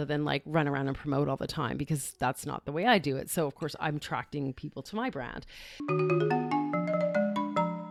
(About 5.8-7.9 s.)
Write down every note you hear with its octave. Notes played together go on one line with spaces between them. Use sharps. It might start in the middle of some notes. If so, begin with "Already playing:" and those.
Already playing: D4
D#3 F#4
F#4
D#3 F4
G#4
B3 F#5
D4 G#5
F3
D#5
F3
D5
G#3 D5
D4 B5
F3 A#5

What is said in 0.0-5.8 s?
than like run around and promote all the time because that's not the way I do it. So of course I'm attracting people to my brand.